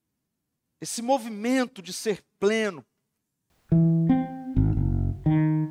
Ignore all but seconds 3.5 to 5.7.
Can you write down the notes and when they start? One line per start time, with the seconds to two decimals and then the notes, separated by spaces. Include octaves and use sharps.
3.72 E3
4.09 C4
4.56 G#1
4.77 F#1
5.26 D#3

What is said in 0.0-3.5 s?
esse movimento de ser pleno,